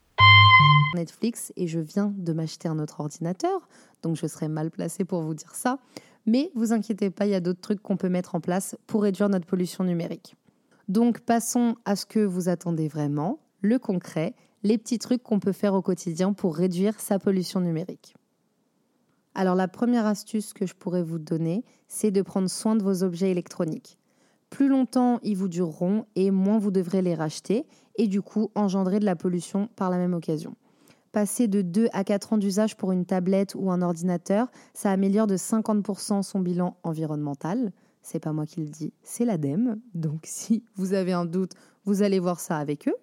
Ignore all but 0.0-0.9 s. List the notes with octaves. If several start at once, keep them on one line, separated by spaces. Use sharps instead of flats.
G#2 C6
D3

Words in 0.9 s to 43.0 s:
Netflix et je viens de m'acheter un autre ordinateur, donc je serais mal placée pour vous dire ça. Mais vous inquiétez pas, il y a d'autres trucs qu'on peut mettre en place pour réduire notre pollution numérique. Donc passons à ce que vous attendez vraiment, le concret, les petits trucs qu'on peut faire au quotidien pour réduire sa pollution numérique. Alors la première astuce que je pourrais vous donner, c'est de prendre soin de vos objets électroniques. Plus longtemps ils vous dureront et moins vous devrez les racheter et du coup engendrer de la pollution par la même occasion. Passer de 2 à 4 ans d'usage pour une tablette ou un ordinateur, ça améliore de 50% son bilan environnemental. C'est pas moi qui le dis, c'est l'ADEME. Donc si vous avez un doute, vous allez voir ça avec eux.